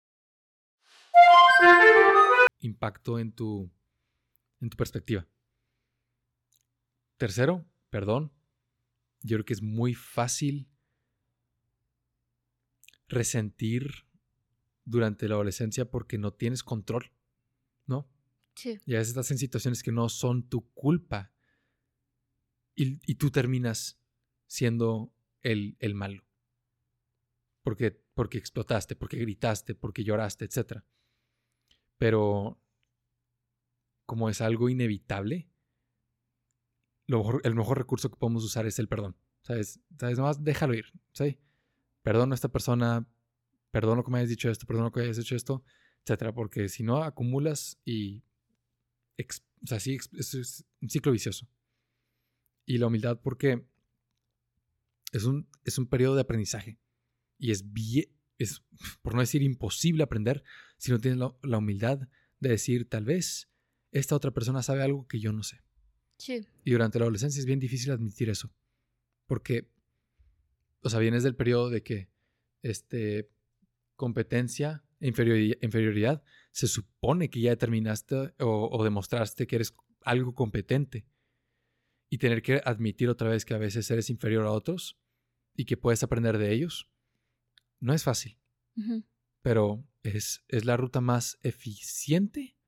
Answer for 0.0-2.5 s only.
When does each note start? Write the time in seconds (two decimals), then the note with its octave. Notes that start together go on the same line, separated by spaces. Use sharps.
1.14 F5
1.30 C6
1.47 G6
1.60 F4
1.78 A4
1.94 G4
2.13 D#6
2.30 B4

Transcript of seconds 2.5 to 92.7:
impacto en tu, en tu perspectiva. Tercero, perdón. yo creo que es muy fácil resentir durante la adolescencia porque no tienes control, ¿no? Sí. Y a veces estás en situaciones que no son tu culpa y, y tú terminas siendo el, el malo. Porque, porque explotaste, porque gritaste, porque lloraste, etc. Pero como es algo inevitable, lo mejor- el mejor recurso que podemos usar es el perdón. ¿Sabes? ¿Sabes? Nomás déjalo ir. ¿sí? Perdono a esta persona, perdono que me hayas dicho esto, perdono que hayas hecho esto, etcétera. Porque si no, acumulas y. o sea, sí, es un ciclo vicioso. Y la humildad, porque es un, es un periodo de aprendizaje. Y es bien. Es, por no decir imposible aprender, si no tienes la, la humildad de decir, tal vez esta otra persona sabe algo que yo no sé. Sí. Y durante la adolescencia es bien difícil admitir eso. Porque, o sea, vienes del periodo de que este, competencia e inferiori- inferioridad se supone que ya determinaste o, o demostraste que eres algo competente. Y tener que admitir otra vez que a veces eres inferior a otros y que puedes aprender de ellos, no es fácil, pero es, es la ruta más eficiente